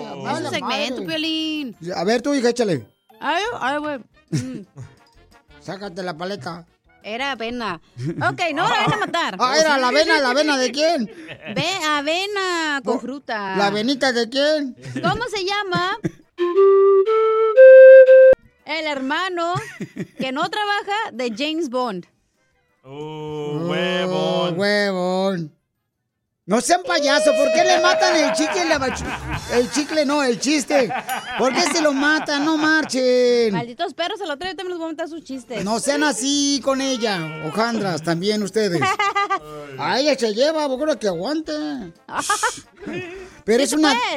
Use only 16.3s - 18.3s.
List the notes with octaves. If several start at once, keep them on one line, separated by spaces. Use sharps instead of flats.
F4
G4
A4
C5
C5